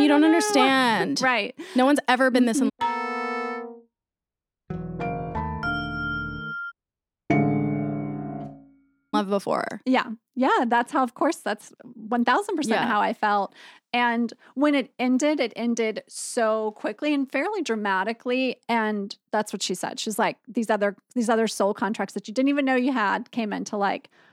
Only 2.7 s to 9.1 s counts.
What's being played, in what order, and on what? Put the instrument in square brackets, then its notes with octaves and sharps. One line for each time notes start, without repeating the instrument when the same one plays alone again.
[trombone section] A#3 B3 A#4 [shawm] A4 [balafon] A#5
[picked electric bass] E1 F#3 [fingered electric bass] E3
[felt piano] F#1 F5 D7
[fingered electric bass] D#2 [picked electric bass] D#3 A3 [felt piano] A5 B5
[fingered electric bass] E1 D4 [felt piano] F5 [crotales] F6
[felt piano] A1 D3 G#3 F5 C#7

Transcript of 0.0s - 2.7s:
You don't uh, understand. right No one's ever been this in Mhm.